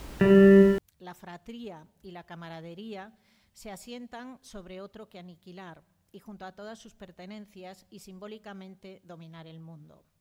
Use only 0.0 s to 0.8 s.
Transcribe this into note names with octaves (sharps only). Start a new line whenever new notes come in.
G3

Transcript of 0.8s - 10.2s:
La fratría y la camaradería se asientan sobre otro que aniquilar y junto a todas sus pertenencias y simbólicamente dominar el mundo.